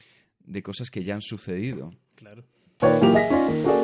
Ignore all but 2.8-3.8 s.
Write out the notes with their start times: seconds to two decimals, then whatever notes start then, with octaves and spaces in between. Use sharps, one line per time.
2.82 A#2 D#3 B4 C#5 D5 G5
3.01 A#2 E3 F#3 G4 A#4 F7
3.13 G#4 D#5 E5 A#6 B6
3.30 C#4 D#4 F4 D5
3.48 D#3 A#3
3.64 A#3 C#4 F#4 G#4 A4 D5